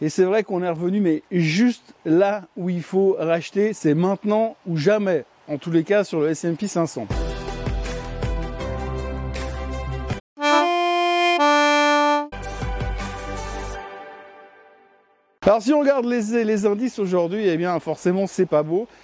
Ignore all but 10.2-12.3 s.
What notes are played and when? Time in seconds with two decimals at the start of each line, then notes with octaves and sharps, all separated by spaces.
10.39 D4
10.52 E4
10.60 F4
11.39 D4